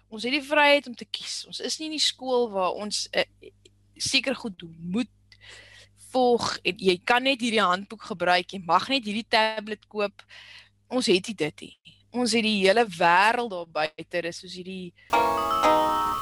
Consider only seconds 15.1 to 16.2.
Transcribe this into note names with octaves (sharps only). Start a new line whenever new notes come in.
E3 A#3 C#4 C#6
C#6
D#6
E6
B2 G#3 D#4 E6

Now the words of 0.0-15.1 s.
Ons het die vryheid om te kies. Ons is nie in die skool waar ons uh, seker goed moet volg en jy kan net hierdie handboek gebruik, jy mag net hierdie tablet koop. Ons het dit nie ons het die hele wêreld daar buite, dis soos hierdie